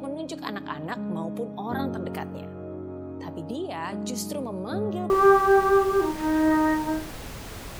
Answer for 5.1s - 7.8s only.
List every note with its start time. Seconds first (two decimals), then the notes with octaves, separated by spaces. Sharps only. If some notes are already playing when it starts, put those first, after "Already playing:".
Already playing: G4
6.00 D#4
6.14 D#4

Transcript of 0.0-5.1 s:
menunjuk anak-anak maupun orang terdekatnya. Tapi dia justru memanggil